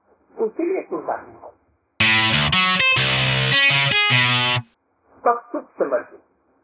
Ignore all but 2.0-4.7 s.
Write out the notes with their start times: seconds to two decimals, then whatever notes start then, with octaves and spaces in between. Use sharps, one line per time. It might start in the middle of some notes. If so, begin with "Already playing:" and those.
2.01 A2
2.33 D2
2.53 F#3
2.80 C5
2.97 C2
3.53 C#4
3.71 C#3
3.92 G#4
4.10 B2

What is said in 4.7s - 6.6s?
सब सुख से मर्ज़ी